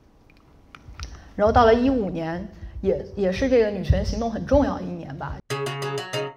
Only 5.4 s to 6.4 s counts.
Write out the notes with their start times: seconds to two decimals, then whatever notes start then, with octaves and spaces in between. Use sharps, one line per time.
5.50 C#3 G#4
5.66 C#3 F#4
5.82 F#3 G#4
5.98 F#3 F#4
6.13 C#3 D#4